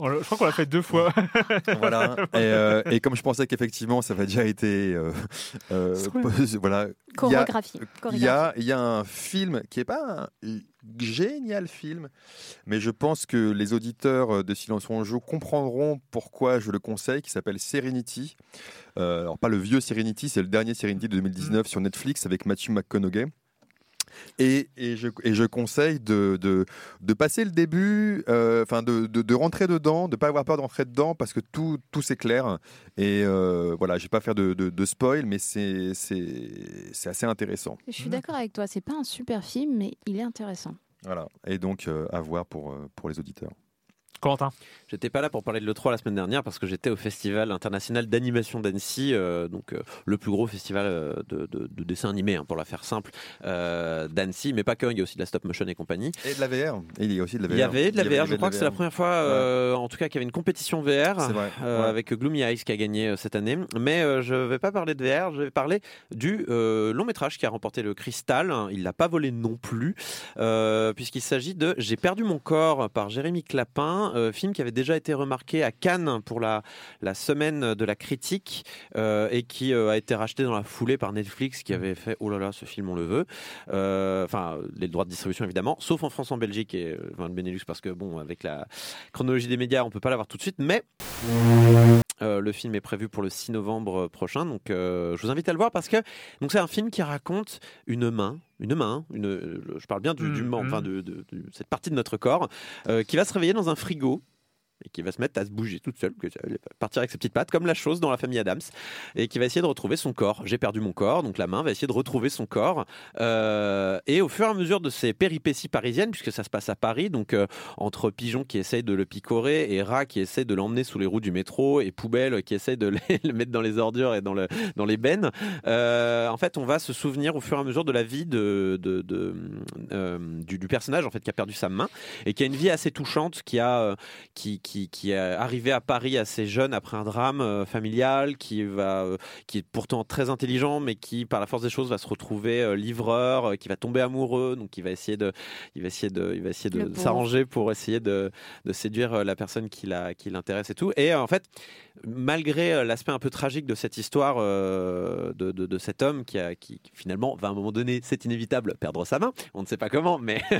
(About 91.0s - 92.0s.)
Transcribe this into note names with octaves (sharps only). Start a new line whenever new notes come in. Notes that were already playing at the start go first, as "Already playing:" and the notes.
A#2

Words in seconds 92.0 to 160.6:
euh, le film est prévu pour le 6 novembre prochain, donc euh, je vous invite à le voir parce que donc c'est un film qui raconte une main, une main, une, euh, je parle bien du, du Mhm. membre, enfin de, de- de cette partie de notre corps, qui va se réveiller dans un frigo et qui va se mettre à se bouger toute seule, partir avec ses petites pattes, comme la chose dans la famille Adams, et qui va essayer de retrouver son corps. J'ai perdu mon corps, donc la main va essayer de retrouver son corps. Euh, et au fur et à mesure de ces péripéties parisiennes, puisque ça se passe à Paris, donc euh, entre pigeons qui essayent de le picorer et rats qui essayent de l'emmener sous les roues du métro et poubelles qui essayent de le mettre dans les ordures et dans, le, les bennes, euh, en fait, on va se souvenir au fur et à mesure de la vie de, du, personnage en fait qui a perdu sa main et qui a une vie assez touchante, qui a qui, qui, qui est arrivé à Paris assez jeune après un drame euh, familial, qui va euh, qui est pourtant très intelligent, mais qui par la force des choses va se retrouver euh, livreur, qui va tomber amoureux, donc il va essayer de il va essayer de il va essayer de s'arranger pour essayer de, de séduire la personne qui la qui l'intéresse et tout. Et en fait, malgré l'aspect un peu tragique de cette histoire de, de, de cet homme qui a qui finalement va à un moment donné, c'est inévitable, perdre sa main. On ne sait pas comment, mais